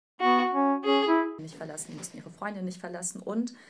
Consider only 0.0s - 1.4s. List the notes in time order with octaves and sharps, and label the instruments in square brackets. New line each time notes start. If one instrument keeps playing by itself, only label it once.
[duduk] B3 [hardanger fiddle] F#4
[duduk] C#4
[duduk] C#4 [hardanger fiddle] G#4
[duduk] E4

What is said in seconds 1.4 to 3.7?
nicht verlassen, die mussten ihre Freunde nicht verlassen. Und